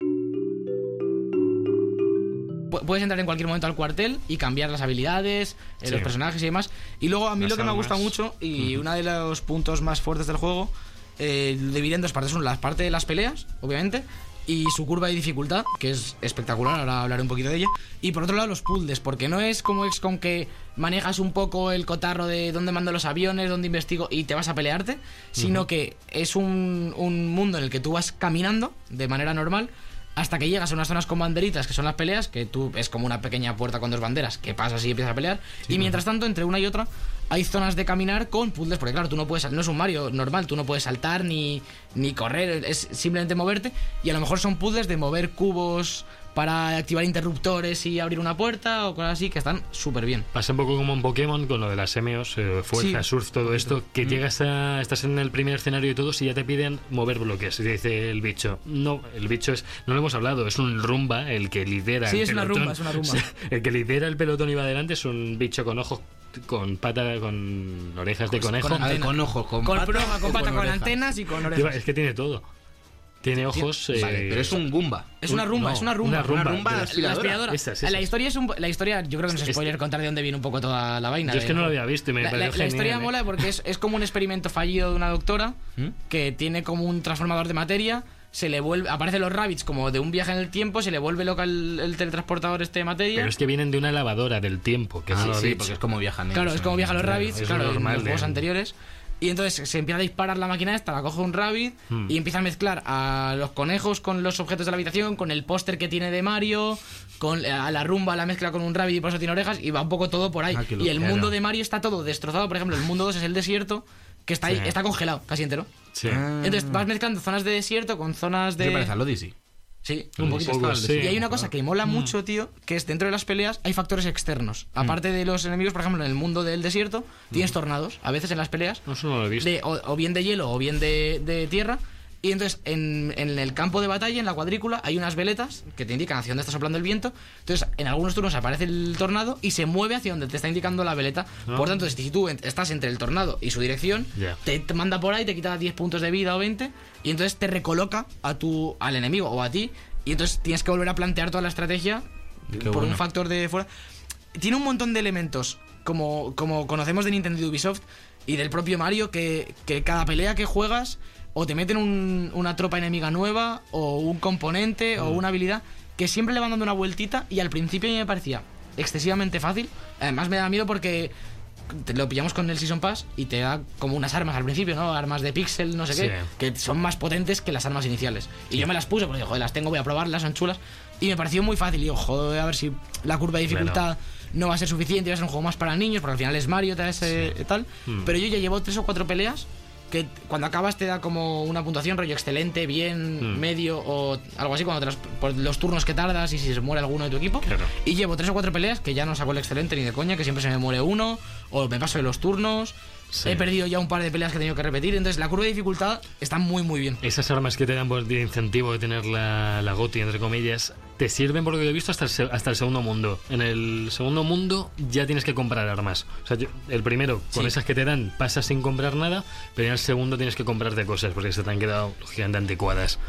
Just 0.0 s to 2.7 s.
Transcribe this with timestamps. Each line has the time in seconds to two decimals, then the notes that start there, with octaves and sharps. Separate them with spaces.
0.01 B2 D4 F#4
0.18 B2
0.34 F#3 E4 G4
0.51 F#3
0.67 B2 G4 B4
0.84 B2
1.00 F#3 E4 G4
1.16 F#3
1.33 A2 D4 F#4
1.50 A2
1.66 G3 E4 G4
1.82 G3
1.99 C3 E4 G4
2.16 G3
2.32 C3
2.49 E3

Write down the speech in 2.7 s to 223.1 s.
pu- puedes entrar en cualquier momento al cuartel y cambiar las habilidades eh, Sí. los personajes y demás y luego a mí Las lo que me armas. gusta mucho y uno de los puntos más fuertes del juego eh, lo dividir en dos partes una la parte de las peleas obviamente y su curva de dificultad, que es espectacular, ahora hablaré un poquito de ella. Y por otro lado, los puzzles, porque no es como XCOM que manejas un poco el cotarro de dónde mando los aviones, dónde investigo y te vas a pelearte, sino que es un, un mundo en el que tú vas caminando de manera normal hasta que llegas a unas zonas con banderitas, que son las peleas, que tú es como una pequeña puerta con dos banderas, que pasas y empiezas a pelear. y mientras tanto, entre una y otra, hay zonas de caminar con puzzles, porque claro, tú no puedes, no es un Mario normal, tú no puedes saltar ni, ni correr, es simplemente moverte. Y a lo mejor son puzzles de mover cubos para activar interruptores y abrir una puerta o cosas así, que están súper bien. Pasa un poco como en Pokémon con lo de las semios, eh, fuerza, Sí. surf, todo esto, Mm. que llegas a. estás en el primer escenario y todo, si ya te piden mover bloques. Y te dice el bicho. No, el bicho es. No lo hemos hablado, es un rumba el que lidera. Sí, el es una pelotón. rumba, es una rumba. El que lidera el pelotón y va adelante es un bicho con ojos, con pata, con orejas de conejo. con con ojos, con, Con, pata broma, con pata, con, orejas. antenas y con orejas. Es que tiene todo. Tiene ojos. eh, Vale, pero es un Goomba. Es una rumba, no, es una rumba. una rumba. rumba de- La aspiradora. La esas. historia es un, la historia, yo creo que no es spoiler contar de dónde viene un poco toda la vaina. Yo es que no lo había visto y me la, pareció la- la genial, historia eh. mola porque es, es como un experimento fallido de una doctora ¿Mm? que tiene como un transformador de materia. Se le vuelve, aparecen los rabbits como de un viaje en el tiempo, se le vuelve loca el, el teletransportador este de materia. Pero es que vienen de una lavadora del tiempo. Que Ah, sí, dicho. porque es como viajan. Claro, es como viajan los rabbits, claro, en los juegos anteriores. Y entonces se empieza a disparar la máquina esta, la coge un rabbit Hmm. y empieza a mezclar a los conejos con los objetos de la habitación, con el póster que tiene de Mario, con a la rumba la mezcla con un rabbit y por eso tiene orejas y va un poco todo por ahí. Ah, qué y el mundo de Mario está todo destrozado, por ejemplo, el mundo 2 es el desierto que está ahí, Sí. está congelado casi entero. Sí. Entonces vas mezclando zonas de desierto con zonas ¿Qué de parece al Odyssey? Sí, Un poquito sí. Y hay una cosa que mola mucho, tío, que es dentro de las peleas hay factores externos. Aparte de los enemigos, por ejemplo, en el mundo del desierto, tienes tornados, a veces en las peleas, No, eso no lo he visto. de, o, o bien de hielo o bien de, de tierra. Y entonces en, en el campo de batalla, en la cuadrícula, hay unas veletas que te indican hacia dónde está soplando el viento. Entonces, en algunos turnos aparece el tornado y se mueve hacia donde te está indicando la veleta. Ah. Por tanto, si tú estás entre el tornado y su dirección, te, te manda por ahí, te quita 10 puntos de vida o 20, y entonces te recoloca a tu, al enemigo o a ti. Y entonces tienes que volver a plantear toda la estrategia Qué por un factor de fuera. Tiene un montón de elementos, como, como conocemos de Nintendo y Ubisoft y del propio Mario, que, que cada pelea que juegas o te meten un- una tropa enemiga nueva, o un componente, o una habilidad, que siempre le van dando una vueltita y al principio a mí me parecía excesivamente fácil. Además me da miedo porque te lo pillamos con el Season Pass y te da como unas armas al principio, ¿no? Armas de pixel, no sé Sí. qué, que son más potentes que las armas iniciales. Y yo me las puse porque joder, las tengo, voy a probarlas, son chulas. Y me pareció muy fácil. Y digo, joder, a ver si la curva de dificultad no va a ser suficiente, va a ser un juego más para niños, porque al final es Mario, tal, ese- tal. Hmm. Pero yo ya llevo tres o cuatro peleas que cuando acabas te da como una puntuación rollo excelente, bien, Hmm. medio o algo así, cuando te los, por los turnos que tardas y si se muere alguno de tu equipo. Claro. Y llevo tres o cuatro peleas que ya no saco el excelente ni de coña, que siempre se me muere uno, o me paso de los turnos. Sí. He perdido ya un par de peleas que he tenido que repetir, entonces la curva de dificultad está muy, muy bien. Esas armas que te dan por de incentivo de tener la, la GOTI, entre comillas, te sirven por lo que yo he visto hasta el, se- hasta el segundo mundo. En el segundo mundo ya tienes que comprar armas. O sea, yo- el primero, con Sí. esas que te dan, pasas sin comprar nada, pero en el segundo tienes que comprarte cosas porque se te han quedado lógicamente anticuadas.